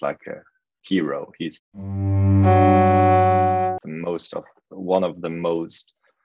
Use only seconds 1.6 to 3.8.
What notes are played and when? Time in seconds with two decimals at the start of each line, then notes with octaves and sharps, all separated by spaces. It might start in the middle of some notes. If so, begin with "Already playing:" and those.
1.77 G2
2.44 F#3